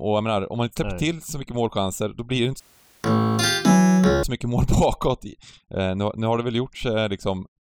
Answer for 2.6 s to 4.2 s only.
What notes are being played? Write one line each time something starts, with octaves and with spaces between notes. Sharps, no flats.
A1
F4 G4
E3 F#3
C#2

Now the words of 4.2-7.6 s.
så mycket mål bakåt. Eh, nu, nu har det väl gjorts eh, liksom